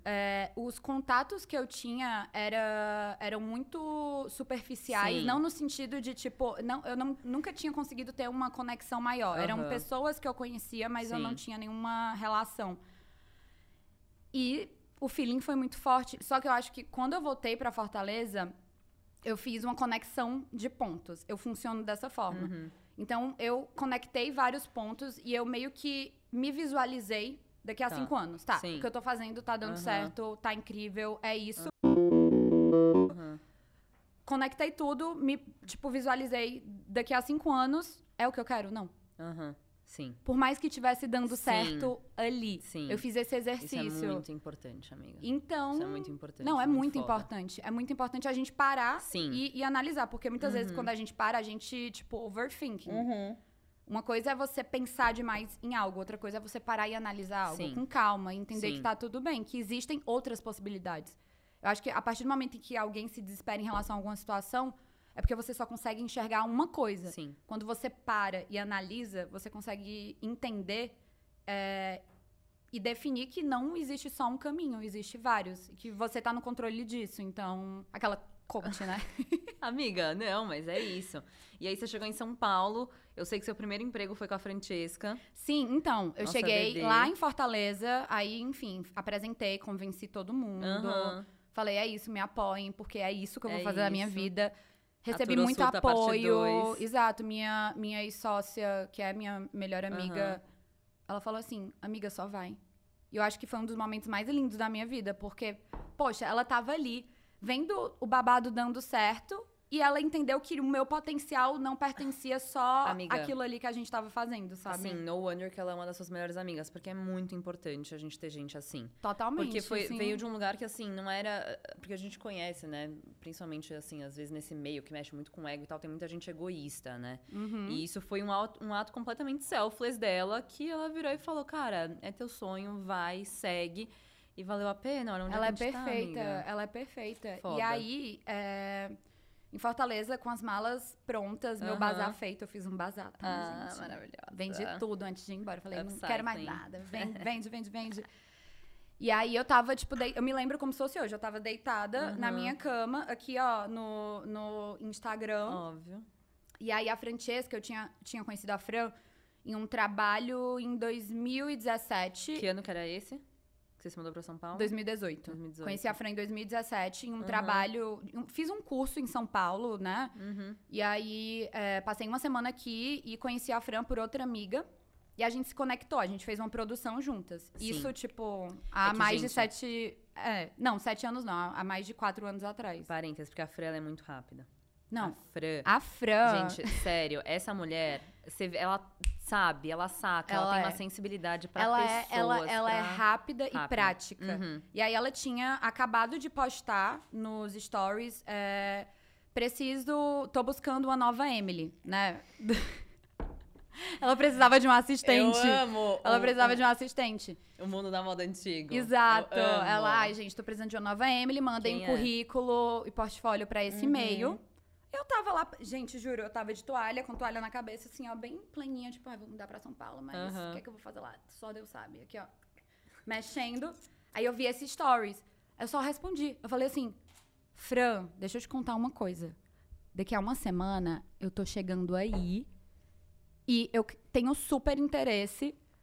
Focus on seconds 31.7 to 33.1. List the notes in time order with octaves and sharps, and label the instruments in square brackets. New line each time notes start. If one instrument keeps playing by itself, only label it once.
[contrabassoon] C2
F3
E2
B1
E2
E3
F#2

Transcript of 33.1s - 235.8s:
Aham. Conectei tudo, me, tipo, visualizei daqui a cinco anos, é o que eu quero? Não. Aham. Sim. Por mais que tivesse dando Sim. certo ali. Sim. Eu fiz esse Isso exercício. é muito importante, amiga. Então. Isso é muito importante. Não, é muito, foda. importante. É muito importante a gente parar e, e analisar. Porque muitas vezes, Uhum. quando a gente para, a gente, tipo, overthinking. Uhum. Uma coisa é você pensar demais em algo, outra coisa é você parar e analisar algo Sim. com calma, entender Sim. que tá tudo bem, que existem outras possibilidades. Eu acho que a partir do momento em que alguém se desespera em relação a alguma situação, é porque você só consegue enxergar uma coisa. Sim. Quando você para e analisa, você consegue entender é, e definir que não existe só um caminho, existe vários. e Que você tá no controle disso. Então, aquela coach, né? Amiga, não, mas é isso. E aí você chegou em São Paulo. Eu sei que seu primeiro emprego foi com a Francesca. Sim, então, eu Nossa, cheguei bebê. lá em Fortaleza, aí, enfim, apresentei, convenci todo mundo. Aham. Falei, é isso, me apoiem, porque é isso que eu vou É fazer da minha isso. vida. Recebi Aturou muito apoio. Exato, minha, minha ex-sócia, que é minha melhor amiga, Aham. ela falou assim: amiga, só vai. E eu acho que foi um dos momentos mais lindos da minha vida, porque, poxa, ela tava ali, vendo o babado dando certo, e ela entendeu que o meu potencial não pertencia só Amiga. àquilo ali que a gente tava fazendo, sabe? Assim, no wonder que ela é uma das suas melhores amigas, porque é muito importante a gente ter gente assim. Totalmente. Porque foi, sim. veio de um lugar que, assim, não era. Porque a gente conhece, né? Principalmente, assim, às vezes nesse meio que mexe muito com ego e tal, tem muita gente egoísta, né? Uhum. E isso foi um ato, um ato completamente selfless dela, que ela virou e falou: Cara, é teu sonho, vai, segue. E valeu a pena, olha onde Ela é é tá, perfeita, amiga. ela é perfeita. E aí, é, em Fortaleza, com as malas prontas, meu bazar feito, eu fiz um bazar. tá, Ah, gente? maravilhosa. Vendi tudo antes de ir embora. Falei, não Upcycling. quero mais nada. Vende, vende, vende, vende. E aí eu tava, tipo, dei- eu me lembro como se fosse hoje. Eu tava deitada na Aham. minha cama, aqui, ó, no, no Instagram. Óbvio. E aí a Francesca, eu tinha, tinha conhecido a Fran em um trabalho em 2017. Que ano que era esse? Que você se mudou pra São Paulo? 2018. 2018. Conheci a Fran em 2017 em um Aham. trabalho. Fiz um curso em São Paulo, né? Uhum. E aí é, passei uma semana aqui e conheci a Fran por outra amiga. E a gente se conectou, a gente fez uma produção juntas. Sim. Isso, tipo, há É mais de gente- sete. É, não, sete anos não, há mais de quatro anos atrás. Parênteses, porque a Fran ela é muito rápida. Não, A Fran. a Fran. Gente, sério, essa mulher, você ela sabe, ela saca, ela, Ela tem é. uma sensibilidade pra ela pessoas. é, ela, ela é pra- rápida, e Rápida. prática. Uhum. E aí ela tinha acabado de postar nos stories. é, preciso. tô buscando uma nova Emily, né? ela precisava de um assistente. Eu amo Ela o- precisava o, de um assistente. o mundo da moda antigo. Exato. Ela, ai, gente, tô precisando de uma nova Emily, mandem um é? currículo e portfólio pra esse Uhum. e-mail. Eu tava lá, gente, juro, eu tava de toalha, com toalha na cabeça, assim, ó, bem planinha, tipo, ai, vou mudar pra São Paulo, mas o Aham. que é que eu vou fazer lá? Só Deus sabe. Aqui, ó, mexendo. Aí eu vi esses stories. Eu só respondi. Eu falei assim, Fran, deixa eu te contar uma coisa. Daqui a uma semana, eu tô chegando aí e eu tenho super interesse